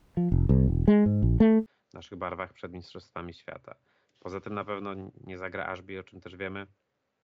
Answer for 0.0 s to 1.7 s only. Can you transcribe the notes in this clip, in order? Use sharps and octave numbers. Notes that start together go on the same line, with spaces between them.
F3
F1
C2
E1
G#3
G#2
A#1
A3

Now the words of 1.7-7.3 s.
w naszych barwach przed Mistrzostwami Świata. Poza tym na pewno nie zagra Ashby, o czym też wiemy.